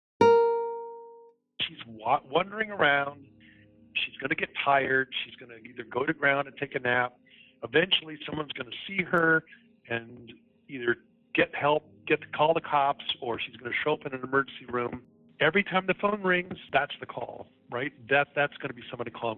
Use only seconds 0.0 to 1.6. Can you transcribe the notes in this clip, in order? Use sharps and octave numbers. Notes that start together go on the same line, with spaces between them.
A#4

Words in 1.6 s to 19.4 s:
She's wa- wandering around. She's going to get tired. She's going to either go to ground and take a nap. Eventually, someone's going to see her and either get help, get to call the cops, or she's going to show up in an emergency room. Every time the phone rings, that's the call, right? That that's going to be somebody calling